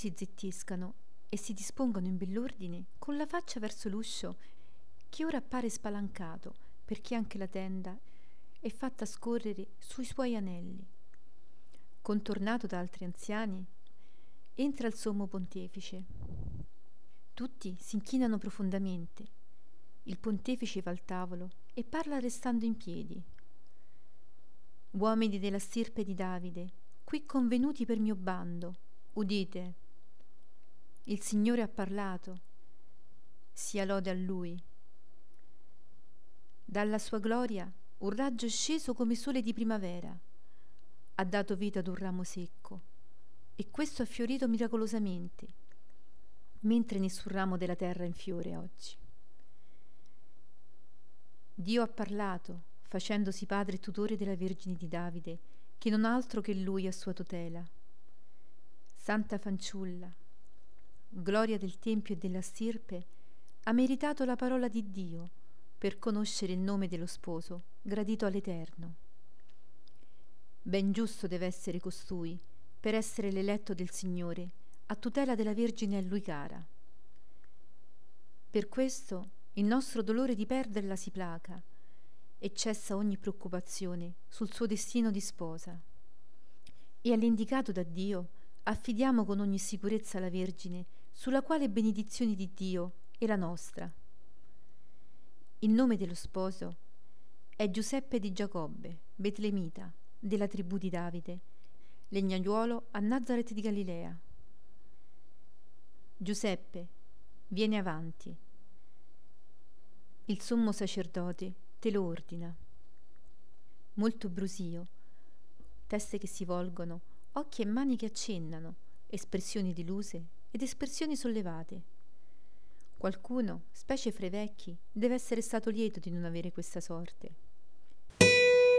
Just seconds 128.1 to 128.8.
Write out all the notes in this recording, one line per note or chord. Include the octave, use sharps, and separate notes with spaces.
B4